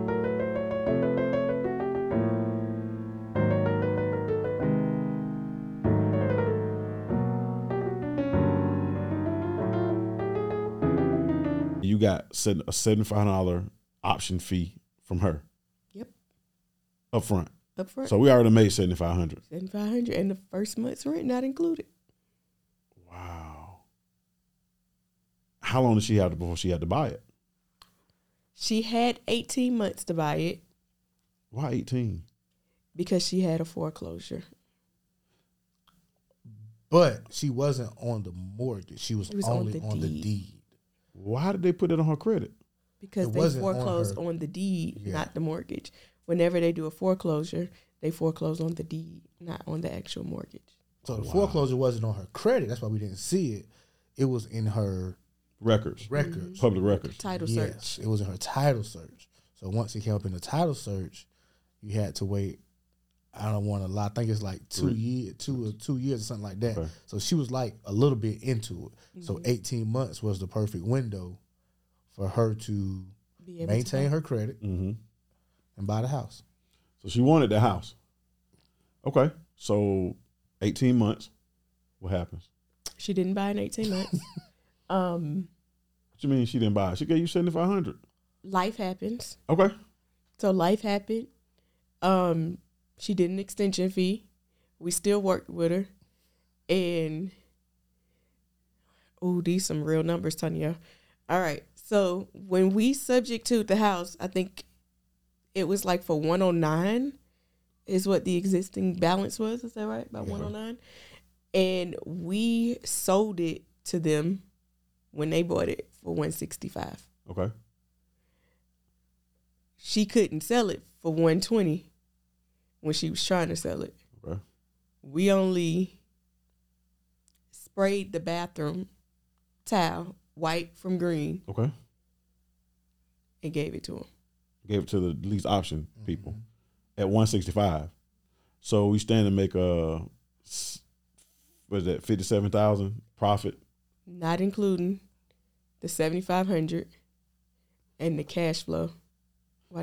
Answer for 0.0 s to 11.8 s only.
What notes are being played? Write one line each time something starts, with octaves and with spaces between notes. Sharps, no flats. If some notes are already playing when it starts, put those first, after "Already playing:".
Already playing: A2 F#3 A3
A#4
B4
C5
C#5
C#5
C3 F3 A3 C#5
B4
C5
C#5
B4
F#4
G4
G4
A2 F3 A#3 C#5
G#2 D#3 F#3 A#3 C5
C#5
A#4
B4
B4
A#4
A4
B4
C3 D#3 G#3 B4
G#2 D#3 F#3 A3
C#5
C5
B4
A#4
A4
B2 F#3 A#3
G4
G4
F#4
D4
C#4
G2 D3 F#3 A#3
D4
D#4
E4
F4
A2 F#3 A3
F4
E4
G4
G#4
G#4
G#4
F2 C#3 E3 G#4
G4
E4
D#4
D4
D#4